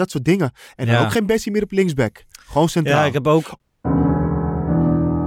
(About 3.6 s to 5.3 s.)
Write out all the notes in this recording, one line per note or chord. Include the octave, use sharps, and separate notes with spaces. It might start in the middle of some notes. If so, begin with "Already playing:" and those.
E1 D2 C#3 B3
C#4
E1 E2 B2 D4